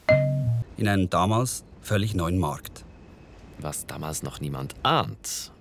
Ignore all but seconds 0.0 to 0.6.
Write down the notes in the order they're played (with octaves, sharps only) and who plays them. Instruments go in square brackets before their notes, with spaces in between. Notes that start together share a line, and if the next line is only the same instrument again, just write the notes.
[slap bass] C#3 F#3 B3 D4 [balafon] D#5
[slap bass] A#2